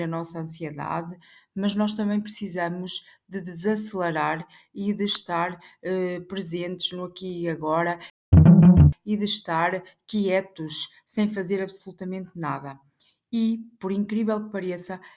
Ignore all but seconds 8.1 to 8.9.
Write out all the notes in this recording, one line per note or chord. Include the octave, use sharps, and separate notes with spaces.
F2 D#3
E3 F3 G3
F3 F#3
E2 D3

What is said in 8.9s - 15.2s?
e de estar quietos, sem fazer absolutamente nada. E, por incrível que pareça,